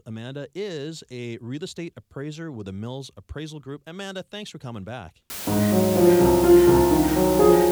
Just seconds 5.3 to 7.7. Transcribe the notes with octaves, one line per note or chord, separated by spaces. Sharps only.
G#2
F#3
F3
C2
F3 F4
C2
D#3
F#3
F3 G#4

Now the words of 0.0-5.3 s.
Amanda is a real estate appraiser with the Mills Appraisal Group. Amanda, thanks for coming back.